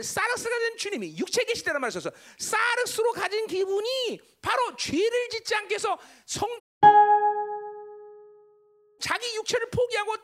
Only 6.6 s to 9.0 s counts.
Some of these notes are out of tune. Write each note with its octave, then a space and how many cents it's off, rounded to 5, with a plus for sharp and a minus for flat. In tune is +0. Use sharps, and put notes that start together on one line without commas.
G#4 +15 G#5 +0